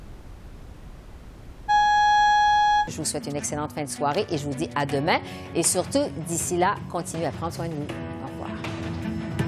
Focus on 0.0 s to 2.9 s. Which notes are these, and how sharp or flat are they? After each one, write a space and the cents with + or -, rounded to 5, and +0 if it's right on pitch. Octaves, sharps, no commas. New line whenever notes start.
G#5 +10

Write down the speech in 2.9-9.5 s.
Je vous souhaite une excellente fin de soirée et je vous dis à demain. Et surtout, d'ici là, continuez à prendre soin de nous. Au